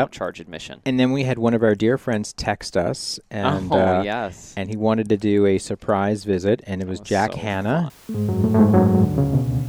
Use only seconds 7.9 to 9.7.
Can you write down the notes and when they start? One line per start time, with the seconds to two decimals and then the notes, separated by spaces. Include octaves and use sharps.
8.09 A3
8.14 G#2 G#3
8.28 F#2 F#3
8.44 A2 A3
8.54 A3
8.59 G#2 G#3
8.73 F#2 F#3
9.02 D2 D3
9.18 C#2 C#3
9.33 B2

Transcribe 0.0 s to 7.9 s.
don't charge admission." And then we had one of our dear friends text us, and oh uh, yes. and he wanted to do a surprise visit, and it was was Jack so Hanna